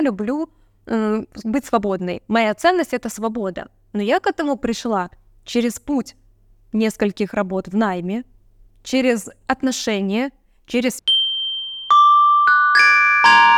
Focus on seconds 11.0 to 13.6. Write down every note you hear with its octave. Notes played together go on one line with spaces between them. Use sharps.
G7
D6
F#6
G#6 A6 D7
A#5 C6 G#6 F7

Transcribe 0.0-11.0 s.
люблю э, быть свободной. Моя ценность это свобода. Но я к этому пришла через путь нескольких работ в найме, через отношения, через